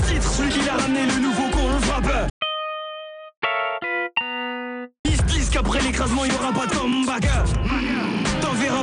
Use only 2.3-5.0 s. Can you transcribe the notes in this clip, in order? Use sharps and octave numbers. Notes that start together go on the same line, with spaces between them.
D#5
A4 A#4 C#5 E5 F5
F4 B4
B3 A#5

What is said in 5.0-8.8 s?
Ils se disent qu'après l'écrasement, il y aura pas de comeback T'en verras